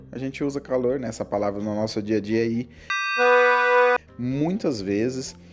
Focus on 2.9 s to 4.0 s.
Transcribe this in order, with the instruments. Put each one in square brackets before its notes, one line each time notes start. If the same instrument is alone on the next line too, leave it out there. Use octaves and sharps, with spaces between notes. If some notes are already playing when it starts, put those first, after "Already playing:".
Already playing: [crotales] D6 G6 B6 D#7
[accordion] B3 B4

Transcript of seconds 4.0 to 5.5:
muitas vezes